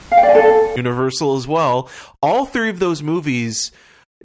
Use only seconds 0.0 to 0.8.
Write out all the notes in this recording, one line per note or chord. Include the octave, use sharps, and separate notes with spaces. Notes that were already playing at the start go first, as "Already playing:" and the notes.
F5
G5
D5
G#5
A4